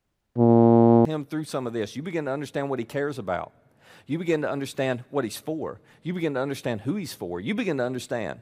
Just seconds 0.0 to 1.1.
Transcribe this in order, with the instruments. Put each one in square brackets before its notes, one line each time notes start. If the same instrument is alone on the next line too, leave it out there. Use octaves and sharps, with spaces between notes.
[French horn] A#2